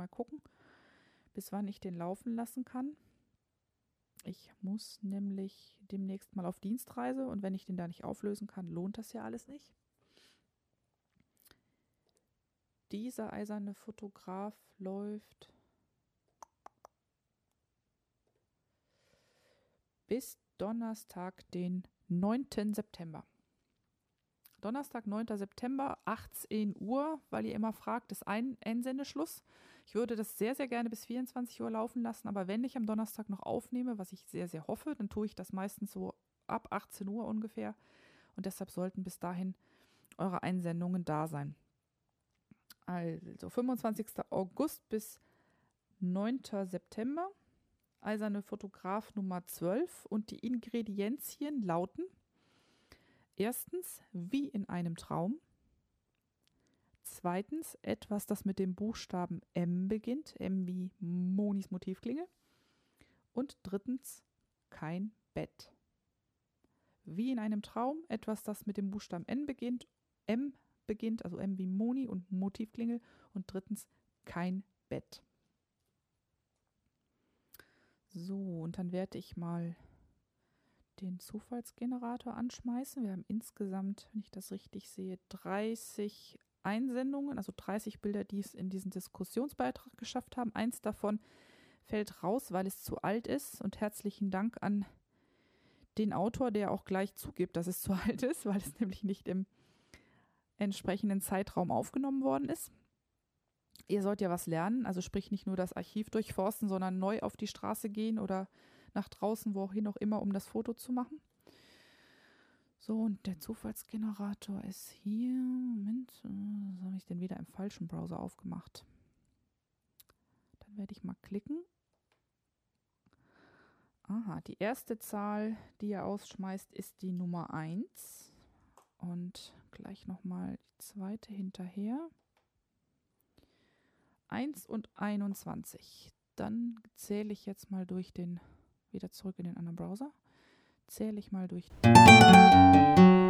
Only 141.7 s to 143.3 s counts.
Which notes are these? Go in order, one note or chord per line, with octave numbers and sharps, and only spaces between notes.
A#2
A5
A3 G5
F#5
F#3
G5
F#2
D3
F#3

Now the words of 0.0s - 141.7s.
mal gucken, bis wann ich den laufen lassen kann. Ich muss nämlich demnächst mal auf Dienstreise und wenn ich den da nicht auflösen kann, lohnt das ja alles nicht. Dieser eiserne Fotograf läuft bis Donnerstag, den 9. September. Donnerstag, 9. September, 18 Uhr, weil ihr immer fragt, ist ein Einsendeschluss. Ich würde das sehr, sehr gerne bis 24 Uhr laufen lassen, aber wenn ich am Donnerstag noch aufnehme, was ich sehr, sehr hoffe, dann tue ich das meistens so ab 18 Uhr ungefähr. Und deshalb sollten bis dahin eure Einsendungen da sein. Also 25. August bis 9. September. Eiserne Fotograf Nummer 12 und die Ingredienzien lauten Erstens, wie in einem Traum. Zweitens, etwas, das mit dem Buchstaben M beginnt, M wie Monis Motivklinge. Und drittens, kein Bett. Wie in einem Traum, etwas, das mit dem Buchstaben N beginnt, M beginnt, also M wie Moni und Motivklingel. Und drittens, kein Bett. So, und dann werde ich mal den Zufallsgenerator anschmeißen. Wir haben insgesamt, wenn ich das richtig sehe, 30 Einsendungen, also 30 Bilder, die es in diesen Diskussionsbeitrag geschafft haben. Eins davon fällt raus, weil es zu alt ist. Und herzlichen Dank an den Autor, der auch gleich zugibt, dass es zu alt ist, weil es nämlich nicht im entsprechenden Zeitraum aufgenommen worden ist. Ihr sollt ja was lernen, also sprich nicht nur das Archiv durchforsten, sondern neu auf die Straße gehen oder nach draußen, wohin auch immer, um das Foto zu machen. So, und der Zufallsgenerator ist hier. Moment, was habe ich denn wieder im falschen Browser aufgemacht? Dann werde ich mal klicken. Aha, die erste Zahl, die er ausschmeißt, ist die Nummer 1. Und gleich nochmal die zweite hinterher. 1 und 21. Dann zähle ich jetzt mal durch den, wieder zurück in den anderen Browser. Zähle ich mal durch